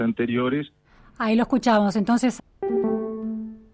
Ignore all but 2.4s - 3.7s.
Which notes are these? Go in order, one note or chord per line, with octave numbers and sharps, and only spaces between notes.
G4
A#3
G4
A3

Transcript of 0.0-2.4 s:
anteriores Ahí lo escuchamos entonces